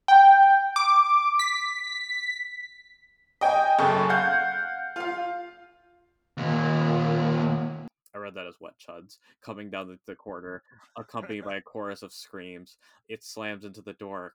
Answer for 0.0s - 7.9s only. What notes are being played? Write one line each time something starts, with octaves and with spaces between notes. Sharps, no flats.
G5
D6
B6
D#5 G5 G#5
F#1 F#2 G#4 A4 C#6
F5 F#5 G6
F4 F5
D#2 A#2